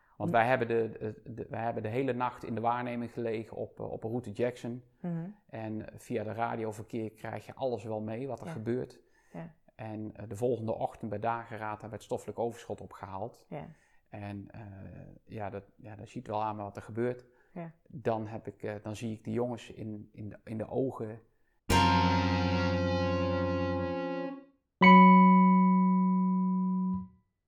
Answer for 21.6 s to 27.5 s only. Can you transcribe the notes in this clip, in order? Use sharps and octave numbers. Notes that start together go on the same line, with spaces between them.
F#2 F3 C4 C#4 A#5
F#3 B5 C#7